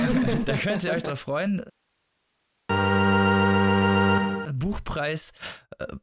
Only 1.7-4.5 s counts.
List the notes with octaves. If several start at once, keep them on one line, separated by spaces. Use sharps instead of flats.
G2 A#4 F6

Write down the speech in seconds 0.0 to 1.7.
da könnt ihr euch drauf freuen.